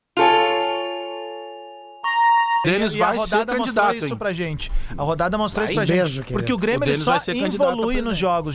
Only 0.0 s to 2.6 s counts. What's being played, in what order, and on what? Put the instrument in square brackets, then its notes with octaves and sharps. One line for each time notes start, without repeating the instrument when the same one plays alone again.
[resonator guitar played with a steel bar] F4 A4 C#5 [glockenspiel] G#5 F7
[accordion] A#5 [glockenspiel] C#6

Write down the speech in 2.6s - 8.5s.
Denis a vai ser rodada candidato, mostrou isso hein? pra gente. A rodada mostrou isso pra Vai, gente. beijo, porque querido. o Grêmio O ele só vai ser evolui nos jogos.